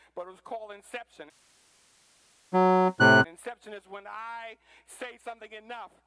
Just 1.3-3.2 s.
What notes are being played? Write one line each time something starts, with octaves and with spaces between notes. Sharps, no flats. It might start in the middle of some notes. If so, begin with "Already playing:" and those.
F#3
A2 C3 F#6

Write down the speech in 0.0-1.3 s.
but it was called Inception.